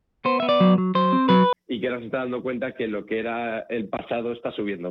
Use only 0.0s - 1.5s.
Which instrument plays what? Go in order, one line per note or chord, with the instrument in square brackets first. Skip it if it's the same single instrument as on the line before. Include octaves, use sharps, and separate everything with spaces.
[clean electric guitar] B3 C5
B3 E5
D5
F#3
F#3
F#3 C5
C4
F#3 B4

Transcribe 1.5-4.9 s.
y que ahora se está dando cuenta que lo que era el pasado está subiendo